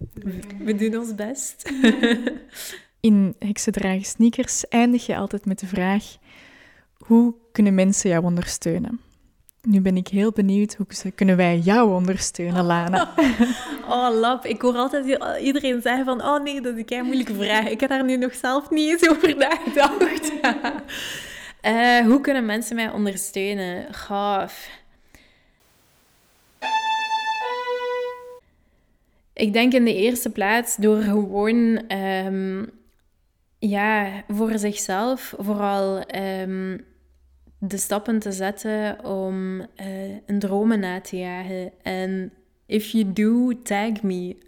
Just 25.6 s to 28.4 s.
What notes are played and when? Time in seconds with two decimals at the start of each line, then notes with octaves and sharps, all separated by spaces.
26.66 A5
27.45 B4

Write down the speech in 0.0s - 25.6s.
We doen ons best. In Heksendragen Sneakers eindig je altijd met de vraag: hoe kunnen mensen jou ondersteunen? Nu ben ik heel benieuwd, hoe kunnen wij jou ondersteunen, Lana? Oh, lap. Ik hoor altijd iedereen zeggen van... Oh nee, dat is een moeilijke vraag. Ik heb daar nu nog zelf niet eens over nagedacht. uh, hoe kunnen mensen mij ondersteunen? Gaaf.